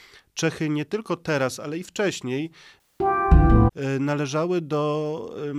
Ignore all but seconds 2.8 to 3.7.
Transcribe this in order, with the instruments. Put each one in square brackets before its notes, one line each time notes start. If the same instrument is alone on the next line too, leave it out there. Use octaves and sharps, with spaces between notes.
[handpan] F4 G4
[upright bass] D3 [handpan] E3
[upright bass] A2 [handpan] B3